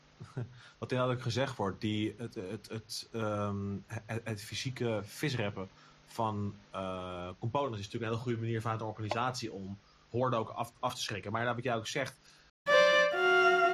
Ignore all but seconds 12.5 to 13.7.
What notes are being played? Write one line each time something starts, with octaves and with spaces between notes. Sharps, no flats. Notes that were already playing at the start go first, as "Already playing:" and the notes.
C5 D5
F#4 F5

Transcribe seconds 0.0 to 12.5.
Wat inderdaad gezegd wordt, die, het, het, het, ehm, het, het fysieke visreppen van eh, components is natuurlijk een hele goede manier vanuit de organisatie om hoorden ook af, af te schrikken. Maar wat jij ook zegt,